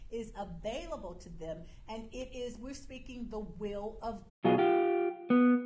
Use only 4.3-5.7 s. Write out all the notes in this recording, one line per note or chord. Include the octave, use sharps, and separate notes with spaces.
B2 F#3 F4 G#4
F4 G4
B3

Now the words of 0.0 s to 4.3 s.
is available to them. And it is we're speaking the will of